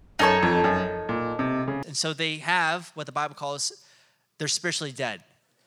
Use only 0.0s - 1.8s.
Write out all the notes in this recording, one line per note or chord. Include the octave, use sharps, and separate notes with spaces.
F#2 D#4 A4 C#5 A5
F2
F#2
A#2
C3
C#3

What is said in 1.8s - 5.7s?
And so they have what the Bible calls they're spiritually dead.